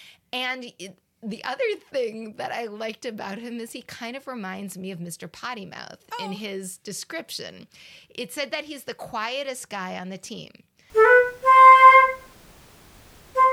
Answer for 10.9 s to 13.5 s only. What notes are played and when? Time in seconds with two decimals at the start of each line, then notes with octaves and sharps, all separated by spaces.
10.95 A4
11.05 B4
11.44 C5
13.35 C5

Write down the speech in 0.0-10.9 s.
And it, the other thing that I liked about him is he kind of reminds me of Mr. Potty Mouth in oh. his description. It said that he's the quietest guy on the team.